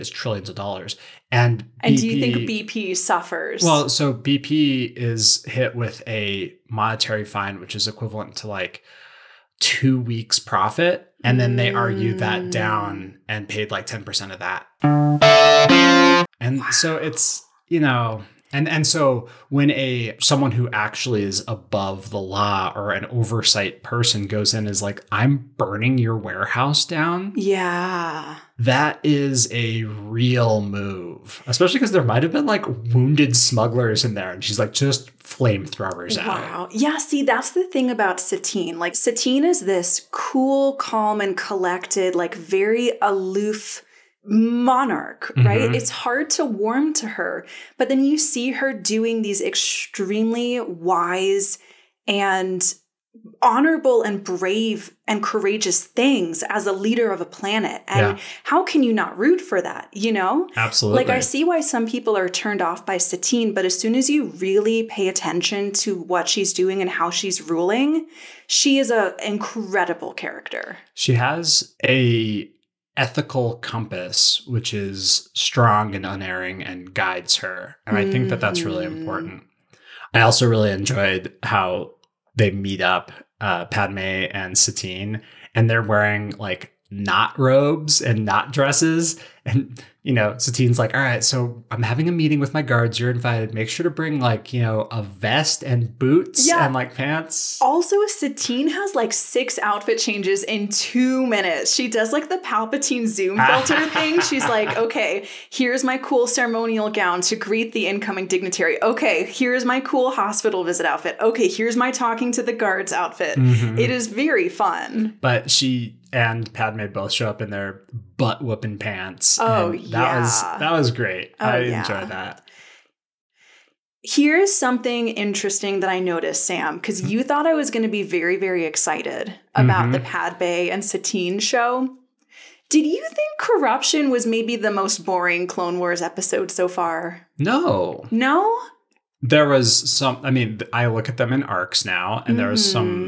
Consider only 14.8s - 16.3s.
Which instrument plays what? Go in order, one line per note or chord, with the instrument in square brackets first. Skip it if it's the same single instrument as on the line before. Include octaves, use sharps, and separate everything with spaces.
[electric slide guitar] D3
[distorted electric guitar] D3 [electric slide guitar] E5
[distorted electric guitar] F3 [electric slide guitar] C#4 F4